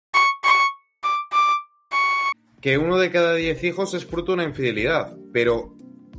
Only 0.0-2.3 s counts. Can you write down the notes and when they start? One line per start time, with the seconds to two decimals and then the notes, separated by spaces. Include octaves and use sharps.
0.14 C#6
0.44 C#6
1.03 D6
1.33 D6
1.92 C#6